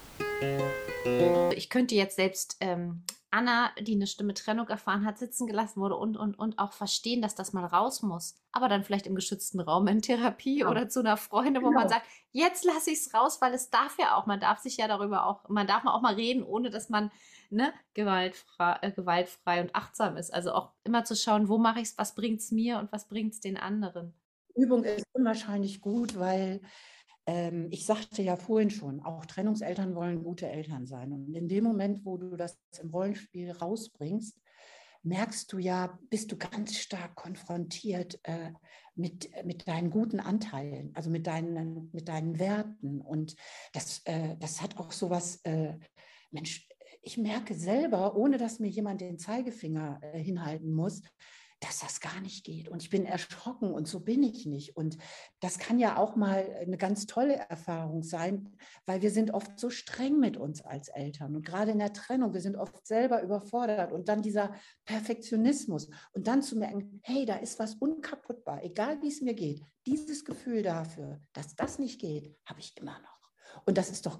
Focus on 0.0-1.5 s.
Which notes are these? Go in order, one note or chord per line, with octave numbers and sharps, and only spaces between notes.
G#4
C#3
C5
B4
B2
F3
C4